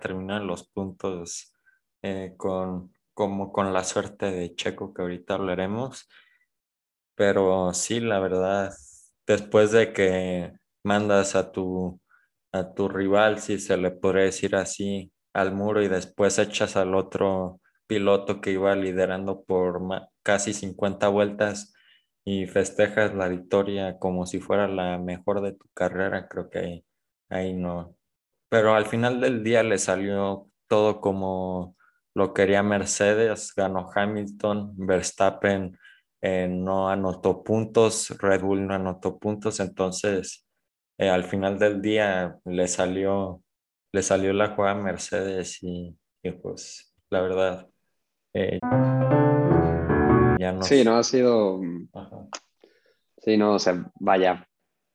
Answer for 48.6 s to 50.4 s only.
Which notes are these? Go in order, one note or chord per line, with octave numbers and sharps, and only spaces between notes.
B3
C3 C4
C4
D3 D4
F3
E2 E3
D2 D3
B2